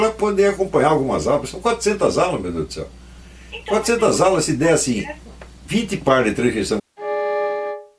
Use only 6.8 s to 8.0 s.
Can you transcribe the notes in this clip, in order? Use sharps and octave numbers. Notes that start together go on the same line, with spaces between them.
G#4 D5